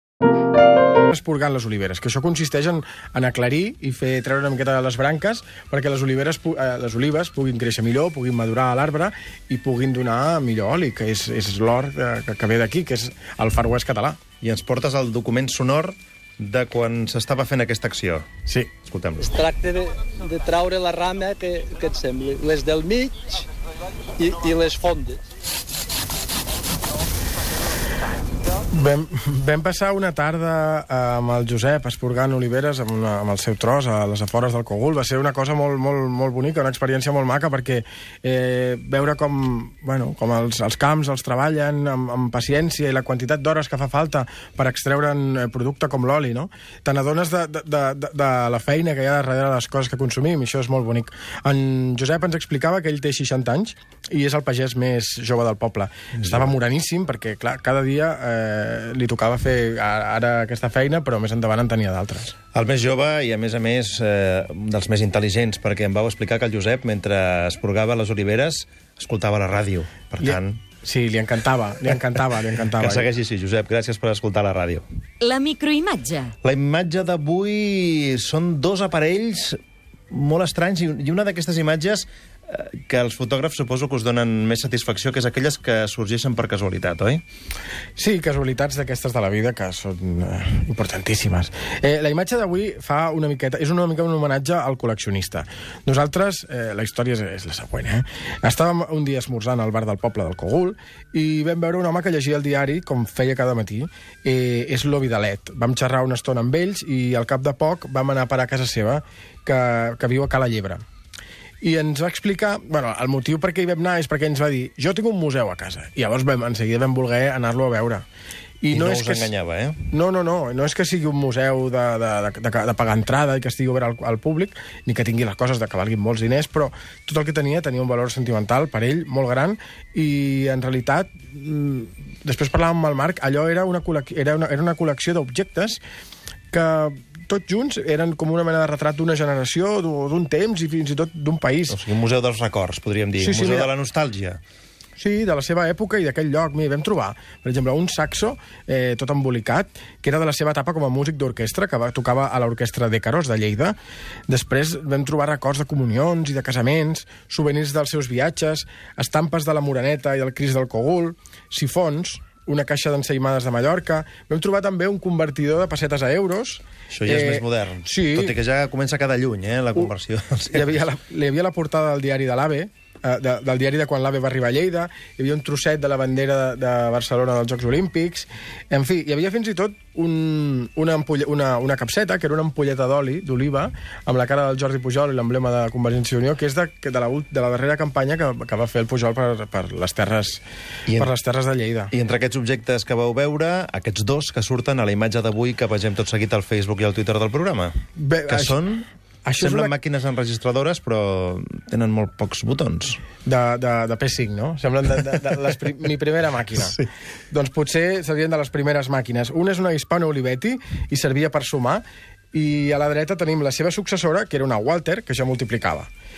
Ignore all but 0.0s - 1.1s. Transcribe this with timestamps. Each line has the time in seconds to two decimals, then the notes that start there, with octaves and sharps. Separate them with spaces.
0.20 C3 F3 A#3 A#4
0.54 D5
0.58 F5
0.76 C5
0.95 C3 A#4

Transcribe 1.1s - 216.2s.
esporgant les oliveres, que això consisteix en, en aclarir i fer treure una miqueta de les branques perquè les, oliveres, eh, les olives puguin créixer millor, puguin madurar a l'arbre i puguin donar millor oli, que és, és l'or eh, que, que ve d'aquí, que és el Far West català. I ens portes el document sonor de quan s'estava fent aquesta acció. Sí. Escoltem-lo. Es tracta de, de traure la rama que, que et sembli, les del mig i, i les fondes. Vam, vam passar una tarda eh, amb el Josep esporgant oliveres amb, una, amb el seu tros a les afores del Cogul. Va ser una cosa molt, molt, molt bonica, una experiència molt maca, perquè eh, veure com, bueno, com els, els camps els treballen amb, amb paciència i la quantitat d'hores que fa falta per extreure'n producte com l'oli, no? Te n'adones de, de, de, de la feina que hi ha darrere de les coses que consumim, i això és molt bonic. En Josep ens explicava que ell té 60 anys i és el pagès més jove del poble. Estava moraníssim perquè, clar, cada dia eh, li tocava fer ara aquesta feina, però més endavant en tenia d'altres. El més jove i, a més a més, eh, dels més intel·ligents, perquè em vau explicar que el Josep, mentre esporgava les oliveres, escoltava la ràdio. Per Li- tant, Sí, li encantava, li encantava, li encantava. que segueixi així, Josep. Gràcies per escoltar la ràdio. La microimatge. La imatge d'avui són dos aparells molt estranys i una d'aquestes imatges eh, que els fotògrafs suposo que us donen més satisfacció, que és aquelles que sorgeixen per casualitat, oi? Sí, casualitats d'aquestes de la vida que són eh, importantíssimes. Eh, la imatge d'avui fa una miqueta, és una mica un homenatge al col·leccionista. Nosaltres, eh, la història és, és la següent, eh? Estàvem un dia esmorzant al bar del poble del Cogul i vam veure un home que llegia el diari, com feia cada matí. Eh, és l'Ovidalet. Vam xerrar una estona amb ells i al cap de poc vam anar a parar a casa seva, que, que viu a Cala Llebre i ens va explicar... Bueno, el motiu per què hi vam anar és perquè ens va dir jo tinc un museu a casa. I llavors vam, en seguida vam voler anar-lo a veure. I no és us que, enganyava, eh? No, no, no. No és que sigui un museu de, de, de, de, de pagar entrada i que estigui obert al, al públic, ni que tingui les coses de que valguin molts diners, però tot el que tenia tenia un valor sentimental per ell molt gran i, en realitat, mm, després parlàvem amb el Marc, allò era una, col·lec- era una, era una col·lecció d'objectes que tots junts eren com una mena de retrat d'una generació, d'un temps i fins i tot d'un país. O sigui, un museu dels records, podríem dir. Sí, un sí, museu mira. de la nostàlgia. Sí, de la seva època i d'aquell lloc. Mira, vam trobar, per exemple, un saxo eh, tot embolicat, que era de la seva etapa com a músic d'orquestra, que va, tocava a l'orquestra de Caros, de Lleida. Després vam trobar records de comunions i de casaments, souvenirs dels seus viatges, estampes de la Moreneta i del Cris del Cogul, sifons, una caixa d'ensaïmades de Mallorca... Vam trobar també un convertidor de pessetes a euros. Això ja és més modern. Sí. Tot i que ja comença a quedar lluny, eh, la conversió. Hi havia la, hi havia la portada del diari de l'AVE, eh, de, del diari de quan l'AVE va arribar a Lleida, hi havia un trosset de la bandera de, de Barcelona dels Jocs Olímpics, en fi, hi havia fins i tot un, una, ampolla, una, una capseta, que era una ampolleta d'oli, d'oliva, amb la cara del Jordi Pujol i l'emblema de Convergència i Unió, que és de, de, la, de la darrera campanya que, que va fer el Pujol per, per, les terres, I en- per les terres de Lleida. I entre aquests objectes que vau veure, aquests dos que surten a la imatge d'avui que vegem tot seguit al Facebook i al Twitter del programa. Bé, que això- són... Això Semblen una... màquines enregistradores, però tenen molt pocs botons. de, de, de P5, no? Semblen de, de, de les pri mi primera màquina. Sí. Doncs potser serien de les primeres màquines. Una és una Hispano Olivetti i servia per sumar, i a la dreta tenim la seva successora, que era una Walter, que ja multiplicava.